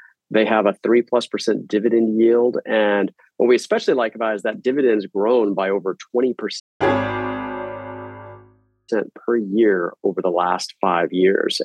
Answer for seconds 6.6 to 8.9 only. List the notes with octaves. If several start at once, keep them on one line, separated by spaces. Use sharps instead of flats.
G#1 D4 G4 G#4 C#5 G#6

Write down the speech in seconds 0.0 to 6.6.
They have a three plus percent dividend yield. And what we especially like about it is that dividends grown by over 20%